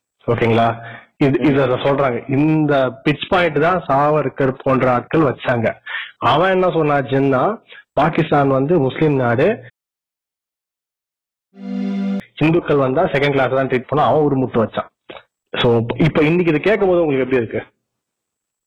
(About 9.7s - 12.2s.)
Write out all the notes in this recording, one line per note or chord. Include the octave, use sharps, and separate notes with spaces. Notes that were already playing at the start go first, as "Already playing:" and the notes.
G3 B3 F5